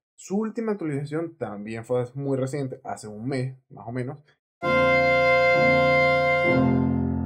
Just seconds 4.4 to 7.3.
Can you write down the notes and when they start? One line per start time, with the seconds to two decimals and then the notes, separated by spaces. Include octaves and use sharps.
4.63 F2 D3 A#3 C5 F5
5.54 F2 D3 A#3
6.44 F1 F2 C3 F3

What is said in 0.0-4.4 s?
Su última actualización también fue muy reciente, hace un mes más o menos,